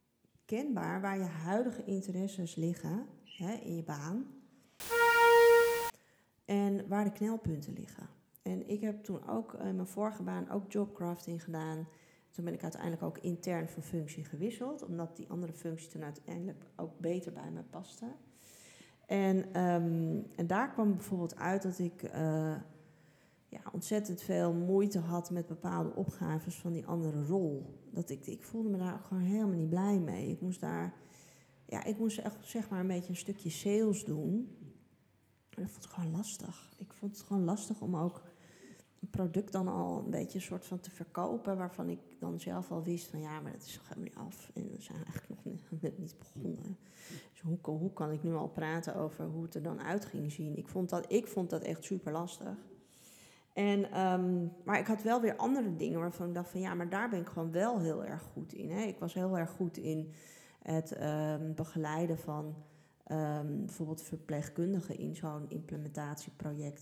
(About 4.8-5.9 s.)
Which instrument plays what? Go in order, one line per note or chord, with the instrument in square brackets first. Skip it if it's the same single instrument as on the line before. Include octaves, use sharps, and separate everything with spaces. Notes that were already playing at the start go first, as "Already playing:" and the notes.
[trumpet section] A#4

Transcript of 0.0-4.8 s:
kenbaar waar je huidige interesses liggen hè, in je baan